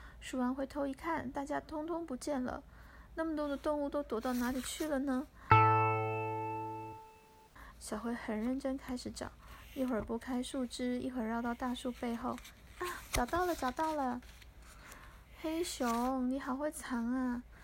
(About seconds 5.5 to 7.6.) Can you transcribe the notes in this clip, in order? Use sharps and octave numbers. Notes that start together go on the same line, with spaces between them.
A2 A4